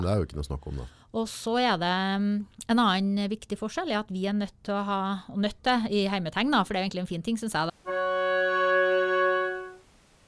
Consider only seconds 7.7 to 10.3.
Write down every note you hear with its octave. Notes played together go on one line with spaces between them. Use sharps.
F#3 F#4 C#5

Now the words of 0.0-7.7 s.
Men det er jo ikke noe snakk om, da. Og så er det mm, en annen viktig forskjell er at vi er nødt til å ha, og nødt til i heimetegn, da, for det er egentlig en fin ting, syns jeg,